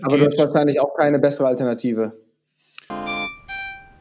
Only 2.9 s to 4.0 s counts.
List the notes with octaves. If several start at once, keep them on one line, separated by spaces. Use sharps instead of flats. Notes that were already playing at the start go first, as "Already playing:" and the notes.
Already playing: D3 G#3 C4 F4
D6
G5